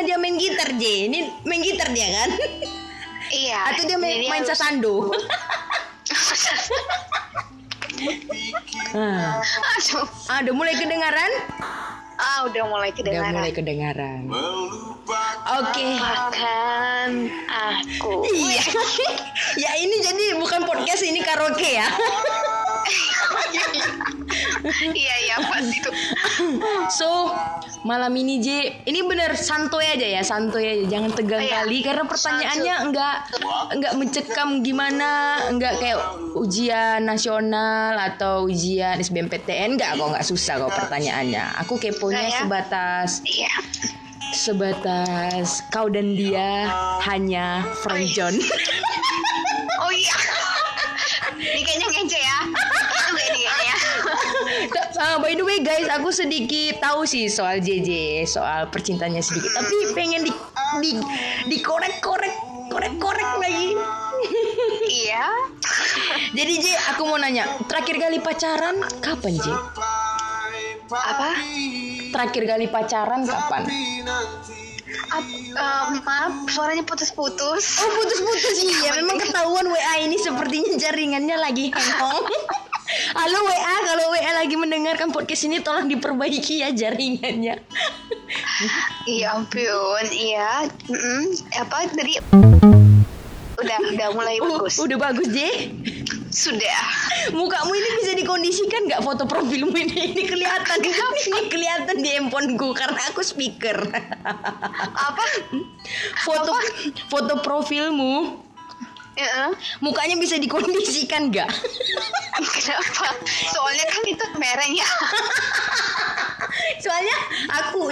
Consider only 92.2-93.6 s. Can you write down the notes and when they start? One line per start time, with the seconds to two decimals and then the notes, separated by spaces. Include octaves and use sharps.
92.33 G3
92.43 A2
92.53 E2
92.63 G#3
92.73 G#2